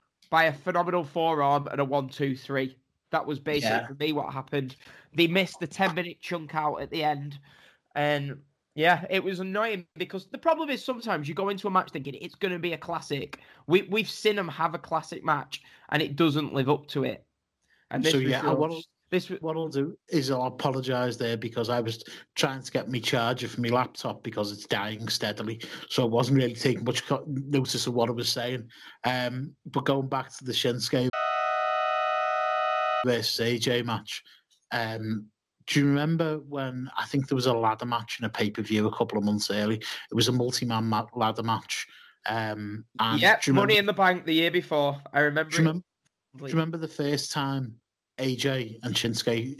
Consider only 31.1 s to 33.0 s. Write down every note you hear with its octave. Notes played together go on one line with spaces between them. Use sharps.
D#5 E5 F#5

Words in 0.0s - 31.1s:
by a phenomenal forearm and a one, two, three. That was basically Yeah. for me what happened. They missed the 10 minute chunk out at the end. And yeah, it was annoying because the problem is sometimes you go into a match thinking it's going to be a classic. We, we've seen them have a classic match and it doesn't live up to it. And this So, yeah, just- what I'll- this What I'll do is I'll apologise there because I was trying to get my charger for my laptop because it's dying steadily. So I wasn't really taking much notice of what I was saying. Um, but going back to the Shinsuke